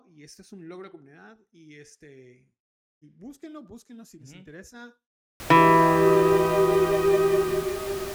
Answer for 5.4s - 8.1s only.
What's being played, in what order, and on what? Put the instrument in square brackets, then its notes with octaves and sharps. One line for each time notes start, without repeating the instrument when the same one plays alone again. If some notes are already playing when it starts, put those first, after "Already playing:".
[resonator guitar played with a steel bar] E3 [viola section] F#4 G4 D#5